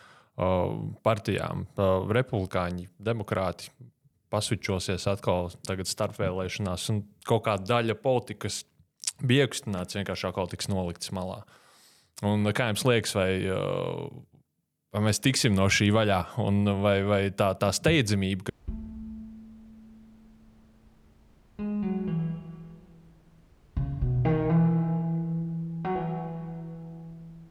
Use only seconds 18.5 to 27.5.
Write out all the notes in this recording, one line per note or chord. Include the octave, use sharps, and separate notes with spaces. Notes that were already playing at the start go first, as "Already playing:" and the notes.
A3
G#3
F#3
E3
C#3
B2
D#3
E3
F#3
E3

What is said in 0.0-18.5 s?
uh, partijām, uh, republikāņi, demokrāti. Pasvičosies atkal starpvēlēšanās, un kaut kāda daļa politikas bija iekustināts, vienkārši atkal tiks nolikts malā. Un, kā jums liekas, vai uh, vai mēs tiksim no šī vaļā, un vai, vai tā, tā steidzamība,